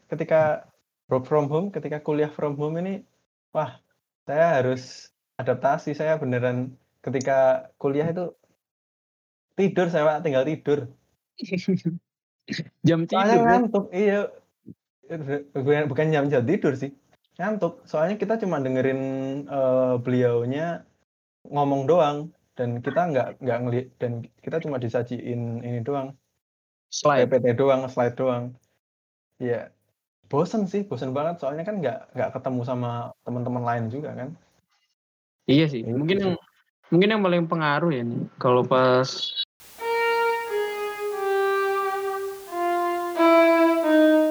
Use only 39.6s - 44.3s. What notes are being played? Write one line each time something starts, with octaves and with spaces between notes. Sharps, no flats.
A#4
G#4
G4
F4
E4
D#4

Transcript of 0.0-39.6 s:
Ketika work from home, ketika kuliah from home ini, wah saya harus adaptasi. Saya beneran ketika kuliah itu tidur saya tinggal tidur. Jam tidur soalnya ya? ngantuk. Iya. Bukan, bukan jam jam tidur sih. Ngantuk. Soalnya kita cuma dengerin uh, beliaunya ngomong doang. Dan kita nggak nggak ngelihat dan kita cuma disajiin ini doang. Slide. PPT doang slide doang. Ya bosen sih bosen banget. Soalnya kan nggak nggak ketemu sama teman-teman lain juga kan iya sih gitu mungkin yang mungkin yang paling pengaruh ya nih kalau pas